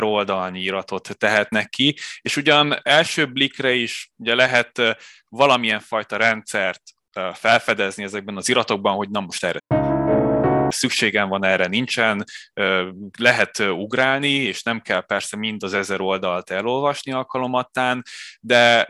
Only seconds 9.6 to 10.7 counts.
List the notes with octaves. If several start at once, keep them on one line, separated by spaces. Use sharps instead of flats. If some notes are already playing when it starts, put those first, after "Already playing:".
C#2 D#4
E4
B2 A3 C#4 D#4
C#2 F#4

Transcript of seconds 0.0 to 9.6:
oldalnyi iratot tehetnek ki, és ugyan első blikre is ugye lehet valamilyen fajta rendszert felfedezni ezekben az iratokban, hogy na most erre